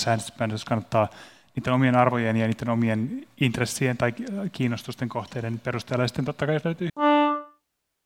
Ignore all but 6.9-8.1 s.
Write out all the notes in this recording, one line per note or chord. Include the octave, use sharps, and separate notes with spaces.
D4